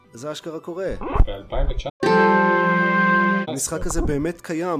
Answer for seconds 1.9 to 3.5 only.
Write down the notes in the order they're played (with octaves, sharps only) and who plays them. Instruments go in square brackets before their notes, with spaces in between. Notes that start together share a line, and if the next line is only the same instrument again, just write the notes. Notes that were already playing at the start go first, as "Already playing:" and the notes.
[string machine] F3 G3 [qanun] G4 A4 [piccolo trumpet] C5